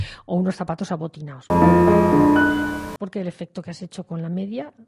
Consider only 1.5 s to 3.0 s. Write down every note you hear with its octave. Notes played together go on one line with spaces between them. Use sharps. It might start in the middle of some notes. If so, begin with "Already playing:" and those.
Already playing: F2 G#3
F3
G#3
D3
F#6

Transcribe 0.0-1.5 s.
o unos zapatos abotinados,